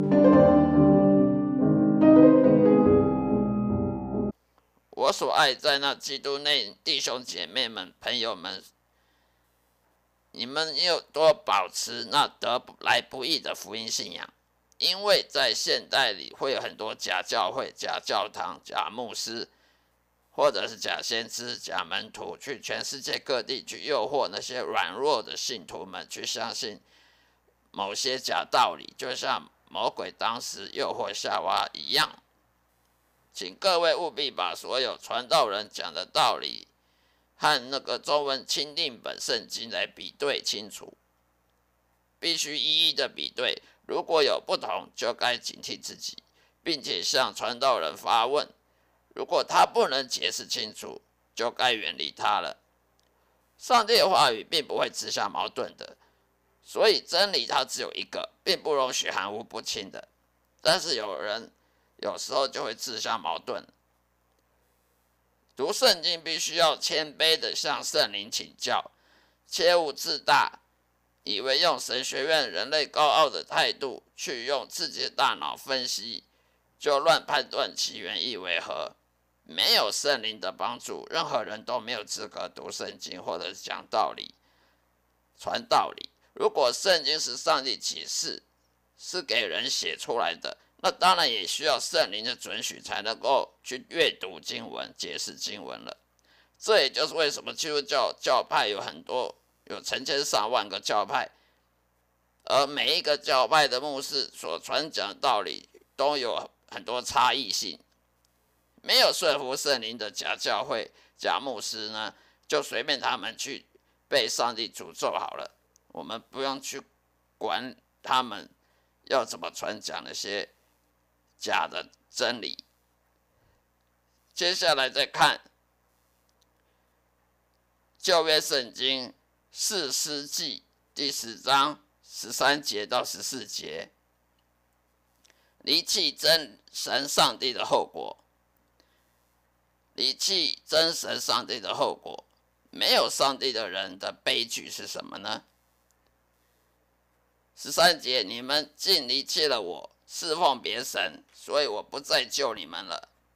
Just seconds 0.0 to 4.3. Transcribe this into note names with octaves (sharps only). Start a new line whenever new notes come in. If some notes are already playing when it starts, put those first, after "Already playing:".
Already playing: D3 G3
D4 D5
C5
D#2 D4 D5
D3 G3 C4
C3
D#3 G#3 C4
C3 D#4 D#5
B4
C4 C5
D#3 G#3 B3 C4 B4
G#4
C2 G#4
B2 G#3
C2
B2 G#3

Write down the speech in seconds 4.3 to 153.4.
我所爱在那基督内弟兄姐妹们、朋友们，你们又多保持那得来不易的福音信仰，因为在现代里会有很多假教会、假教堂、假牧师，或者是假先知、假门徒，去全世界各地去诱惑那些软弱的信徒们去相信某些假道理，就像魔鬼当时诱惑夏娃一样。请各位务必把所有传道人讲的道理和那个中文钦定本圣经来比对清楚，必须一一的比对。如果有不同，就该警惕自己，并且向传道人发问。如果他不能解释清楚，就该远离他了。上帝的话语并不会自相矛盾的，所以真理它只有一个，并不容许含糊不清的。但是有人。有时候就会自相矛盾。读圣经必须要谦卑的向圣灵请教，切勿自大，以为用神学院人类高傲的态度去用自己的大脑分析，就乱判断其原意为何。没有圣灵的帮助，任何人都没有资格读圣经或者讲道理、传道理。如果圣经是上帝启示，是给人写出来的。那当然也需要圣灵的准许，才能够去阅读经文、解释经文了。这也就是为什么基督教教派有很多，有成千上万个教派，而每一个教派的牧师所传讲的道理都有很多差异性。没有顺服圣灵的假教会、假牧师呢，就随便他们去被上帝诅咒好了。我们不用去管他们要怎么传讲那些假的真理。接下来再看旧约圣经四世纪第十章十三节到十四节，离弃真神上帝的后果。离弃真神上帝的后果，没有上帝的人的悲剧是什么呢？十三节，你们竟离弃了我，侍奉别神，所以我不再救你们了。